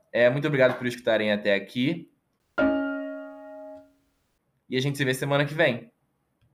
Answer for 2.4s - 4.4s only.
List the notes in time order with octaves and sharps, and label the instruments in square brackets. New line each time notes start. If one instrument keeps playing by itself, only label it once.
[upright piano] C#4 D#5 F6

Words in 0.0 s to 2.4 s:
É, muito obrigado por escutarem até aqui.